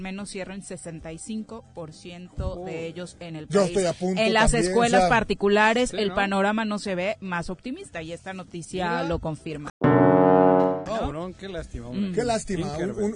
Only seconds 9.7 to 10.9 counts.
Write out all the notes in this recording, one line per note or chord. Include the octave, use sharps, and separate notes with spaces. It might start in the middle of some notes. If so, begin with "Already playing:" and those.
F#2 D3